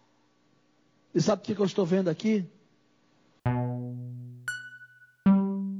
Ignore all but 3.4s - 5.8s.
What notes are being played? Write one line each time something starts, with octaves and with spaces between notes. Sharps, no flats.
B2
F#6
G3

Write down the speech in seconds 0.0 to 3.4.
E sabe o que eu estou vendo aqui?